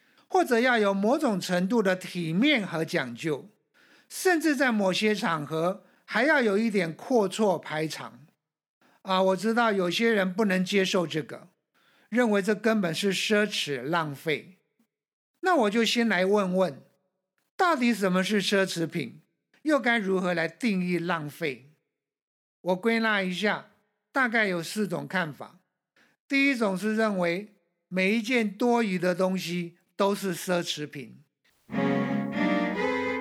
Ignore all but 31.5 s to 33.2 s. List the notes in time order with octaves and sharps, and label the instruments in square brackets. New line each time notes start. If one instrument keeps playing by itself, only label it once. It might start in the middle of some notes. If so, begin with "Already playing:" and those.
[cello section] C#3 F#3 G#3 A#3 B3 C#4
F#3 G3 A#3 D4 D#4
C4 G#4 A4 B4 C5